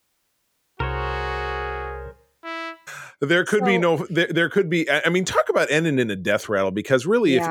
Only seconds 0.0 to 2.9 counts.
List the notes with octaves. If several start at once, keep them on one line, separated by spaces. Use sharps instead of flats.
C2 F#4 G#4 A#4 C5 C#5
E4